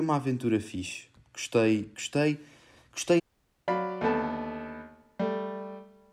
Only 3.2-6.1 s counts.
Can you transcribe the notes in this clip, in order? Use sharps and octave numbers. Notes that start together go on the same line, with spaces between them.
F#3 D5 F5 B5
D#2 D3 A3 B3 A5
G3 A3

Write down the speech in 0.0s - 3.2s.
uma aventura fixe. Gostei, gostei, gostei